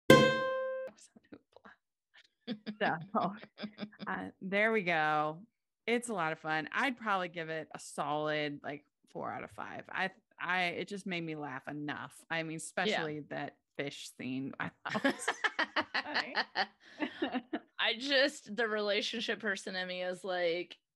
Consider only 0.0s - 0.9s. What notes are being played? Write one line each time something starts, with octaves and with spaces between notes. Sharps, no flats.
C5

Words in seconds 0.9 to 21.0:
It was on Hoopla. So uh, there we go. It's a lot of fun. I'd probably give it a solid like four out of five. I I it just made me laugh enough. I mean, especially that fish scene. I thought. I just the relationship person in me is like,